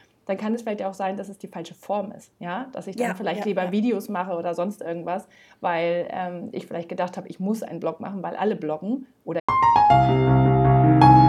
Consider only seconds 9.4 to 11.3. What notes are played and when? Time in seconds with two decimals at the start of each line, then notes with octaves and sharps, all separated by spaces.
9.48 C6
9.63 A#5
9.76 G#5
9.90 C2 F5
10.09 C3
10.27 C2
10.46 C2
10.65 C2
10.84 D#3
11.01 C2 G#5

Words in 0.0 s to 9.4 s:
dann kann es vielleicht auch sein, dass es die falsche Form ist. Ja, dass ich dann ja, vielleicht ja, lieber ja. Videos mache oder sonst irgendwas, weil ähm, ich vielleicht gedacht habe, ich muss einen Blog machen, weil alle bloggen oder